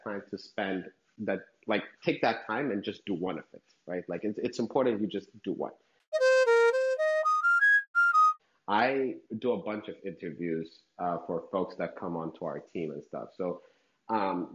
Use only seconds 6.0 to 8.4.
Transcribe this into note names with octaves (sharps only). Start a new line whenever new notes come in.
D#5
C5
A#4
C5
D#5
D#6
F6
G#6
F6
D#6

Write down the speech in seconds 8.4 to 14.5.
I do a bunch of interviews uh, for folks that come onto our team and stuff. So um,